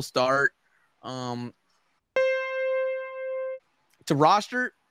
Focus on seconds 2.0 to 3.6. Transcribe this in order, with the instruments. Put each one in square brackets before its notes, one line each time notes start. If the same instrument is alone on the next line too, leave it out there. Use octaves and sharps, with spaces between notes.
[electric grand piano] C5